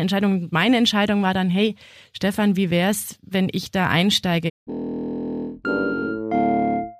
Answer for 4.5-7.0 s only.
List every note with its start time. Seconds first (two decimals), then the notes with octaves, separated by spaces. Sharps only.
4.68 E1
5.65 F#1 G2 F6
5.98 A2
6.31 D1 F5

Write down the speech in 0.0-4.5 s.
Entscheidung. Meine Entscheidung war dann, hey, Stefan, wie wär's, wenn ich da einsteige?